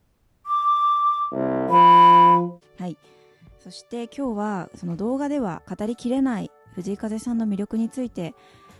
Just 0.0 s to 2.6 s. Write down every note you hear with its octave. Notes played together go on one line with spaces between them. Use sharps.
D6
C2
F3 B5